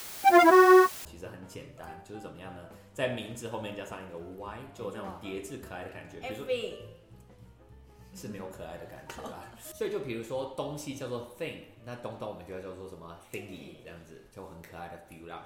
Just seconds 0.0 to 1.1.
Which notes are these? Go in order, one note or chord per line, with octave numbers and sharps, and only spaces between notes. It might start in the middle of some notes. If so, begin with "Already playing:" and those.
G5
F4
F5
E4
F#4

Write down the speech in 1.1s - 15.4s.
其实很简单，就是怎么样呢？在名字后面加上一个 Y，就有那种叠字可爱的感觉。比如说。是没有可爱的感觉啦。所以就比如说东西叫做 thing，那东东我们就要叫做什么 thingy 这样子，就很可爱的 feel 啦。